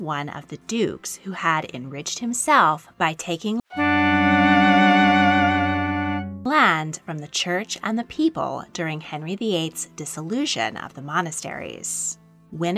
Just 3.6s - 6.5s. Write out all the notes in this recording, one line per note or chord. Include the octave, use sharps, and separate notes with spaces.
F#2 G3 C#4 D4 F#5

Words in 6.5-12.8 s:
land from the church and the people during Henry VIII's dissolution of the monasteries. When